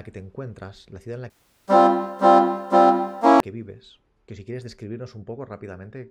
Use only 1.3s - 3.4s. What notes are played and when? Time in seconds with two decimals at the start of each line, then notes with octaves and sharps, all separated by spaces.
1.69 G3 C4 F4
2.20 G3 C4 F4
2.71 G3 C4 F4
3.22 A#3 C#4 E4